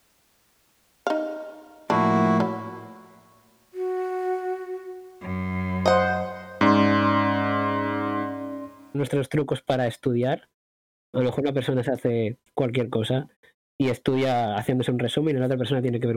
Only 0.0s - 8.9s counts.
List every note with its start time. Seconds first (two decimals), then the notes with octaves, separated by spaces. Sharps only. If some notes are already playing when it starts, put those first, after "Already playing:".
1.07 D#4 F5
1.90 A2 F3 A#3 D4 E4 F#4
2.40 F#3
3.74 F#4
5.21 F#2
5.86 C5 D#5 F#5
6.61 G#2 C#4 D5 C6